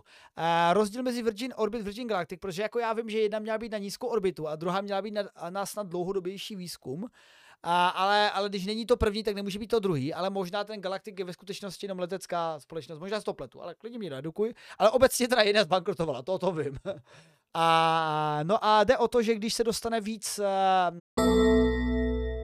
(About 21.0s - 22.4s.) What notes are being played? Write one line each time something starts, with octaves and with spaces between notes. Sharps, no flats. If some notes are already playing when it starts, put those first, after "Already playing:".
B1 B3 A4 E5 A#6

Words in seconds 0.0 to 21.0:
Uh, rozdíl mezi Virgin Orbit a Virgin Galactic, protože jako já vím, že jedna měla být na nízkou orbitu a druhá měla být na, na snad dlouhodobější výzkum, a, ale, ale když není to první, tak nemůže být to druhý, ale možná ten Galactic je ve skutečnosti jenom letecká společnost, možná z to pletu, ale klidně mě doedukuj, ale obecně teda jedna zbankrotovala, to to vím. A, no a jde o to, že když se dostane víc, eh,